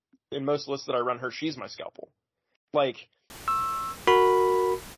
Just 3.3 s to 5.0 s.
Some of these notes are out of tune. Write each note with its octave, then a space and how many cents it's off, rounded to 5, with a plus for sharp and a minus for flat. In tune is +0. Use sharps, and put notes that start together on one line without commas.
C#6 -40 E6 +5
F#4 +0 A#4 -10 B5 +0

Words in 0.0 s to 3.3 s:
in most lists that I run her, she's my scalpel. Like